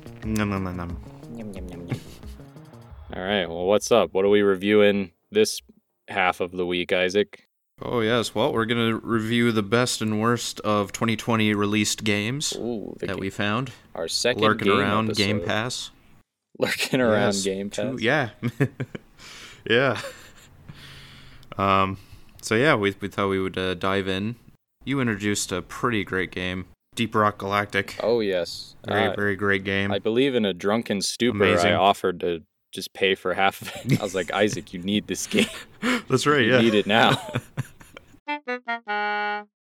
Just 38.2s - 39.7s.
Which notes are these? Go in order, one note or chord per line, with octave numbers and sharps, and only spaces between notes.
D4
B3
A#3
G#3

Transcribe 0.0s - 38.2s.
Nom, nom, nom, nom. All right. Well, what's up? What are we reviewing this half of the week, Isaac? Oh yes. Well, we're gonna review the best and worst of 2020 released games Ooh, that we found our second lurking game around Game. Pass. Lurking around Yes, Game two- Pass. yeah. yeah. Um. So yeah, we we thought we would uh, dive in. You introduced a pretty great game, Deep Rock Galactic. Oh yes. Very Uh, very great game. I believe in a drunken stupor, Amazing. I offered to just pay for half of it. I was like, Isaac, you need this game. That's right. You Yeah. need it now.